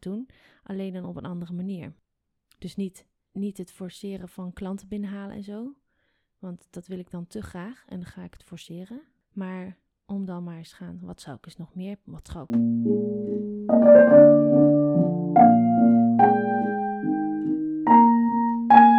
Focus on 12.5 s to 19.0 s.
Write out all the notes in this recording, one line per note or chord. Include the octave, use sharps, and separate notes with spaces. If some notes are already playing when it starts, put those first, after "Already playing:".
Already playing: A#2
G#3
G#3
A#3 D#5
D5
C5
D3 D5
D3
F3
A#2 F5
A#2
G#3 G5
G#3
D#3
D#3
A#3 A#5
A#3
A#3 G#5